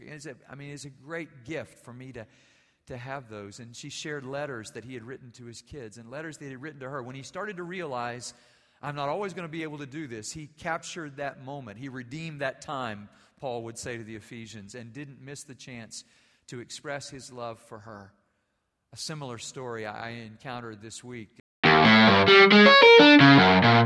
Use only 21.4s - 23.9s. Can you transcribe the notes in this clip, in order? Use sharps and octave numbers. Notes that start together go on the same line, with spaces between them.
D#2
A2
G2
G3
G#3
C#5
A#4
D4
C#3
F#2
A#2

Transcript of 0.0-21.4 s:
And it's a, I mean, it's a great gift for me to, to have those. And she shared letters that he had written to his kids and letters that he had written to her. When he started to realize, I'm not always going to be able to do this, he captured that moment. He redeemed that time, Paul would say to the Ephesians, and didn't miss the chance to express his love for her. A similar story I encountered this week.